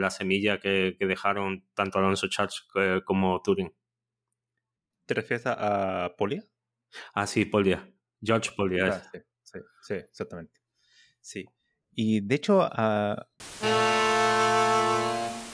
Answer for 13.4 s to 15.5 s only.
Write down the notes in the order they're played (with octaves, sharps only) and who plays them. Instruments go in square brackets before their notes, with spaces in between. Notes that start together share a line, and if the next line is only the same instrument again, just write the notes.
[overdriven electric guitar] A#2 F4 [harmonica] A3